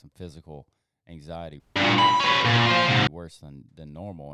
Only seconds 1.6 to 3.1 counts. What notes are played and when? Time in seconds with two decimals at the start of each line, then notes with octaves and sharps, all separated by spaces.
1.76 G2 A#2
1.98 B5
2.20 C#4 B4
2.45 A#2
2.66 F4 C5
2.88 G#2 C3